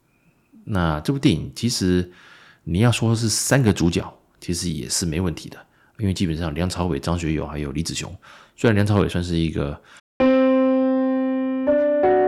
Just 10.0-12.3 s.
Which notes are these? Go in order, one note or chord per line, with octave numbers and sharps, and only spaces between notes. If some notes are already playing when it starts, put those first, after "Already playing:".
C4
D4
F#4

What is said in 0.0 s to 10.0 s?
那这部电影其实你要说是三个主角，其实也是没问题的，因为基本上梁朝伟、张学友还有李子雄，虽然梁朝伟算是一个